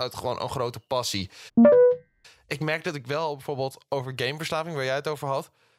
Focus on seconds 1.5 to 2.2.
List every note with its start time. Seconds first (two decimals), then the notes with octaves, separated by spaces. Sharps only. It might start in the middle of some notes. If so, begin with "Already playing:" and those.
1.57 A#3
1.65 D5
1.72 B4